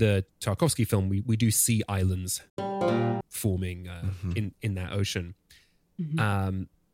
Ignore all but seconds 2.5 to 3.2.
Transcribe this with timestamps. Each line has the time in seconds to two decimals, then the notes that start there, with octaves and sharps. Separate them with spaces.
2.58 G3
2.81 F3
2.88 A#2 G3